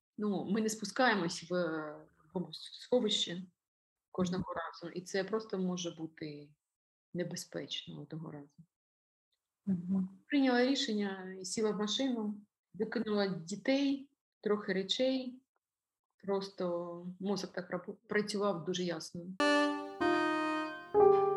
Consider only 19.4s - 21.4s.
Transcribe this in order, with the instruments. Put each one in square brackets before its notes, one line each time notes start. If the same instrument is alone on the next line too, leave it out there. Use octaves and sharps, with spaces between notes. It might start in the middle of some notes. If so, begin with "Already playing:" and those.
Already playing: [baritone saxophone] D4 [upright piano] G4
[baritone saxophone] D#4 [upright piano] F4
[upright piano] G#4
G4